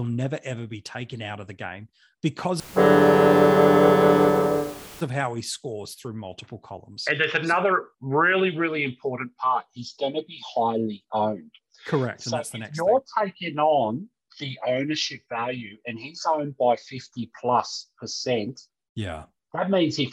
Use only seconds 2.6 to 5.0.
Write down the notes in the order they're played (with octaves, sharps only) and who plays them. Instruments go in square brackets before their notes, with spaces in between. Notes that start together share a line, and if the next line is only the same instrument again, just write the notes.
[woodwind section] E2 G2 D3 F#3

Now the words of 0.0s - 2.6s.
never ever be taken out of the game because